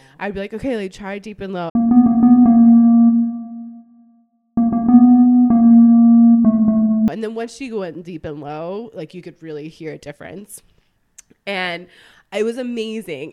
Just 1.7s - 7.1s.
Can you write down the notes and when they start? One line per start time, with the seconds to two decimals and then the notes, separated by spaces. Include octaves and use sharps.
1.75 A#3
1.91 B3
2.06 A#3
2.23 B3
2.46 A#3
4.57 A#3
4.72 A#3
4.88 B3
5.50 A#3
6.45 A3
6.68 A3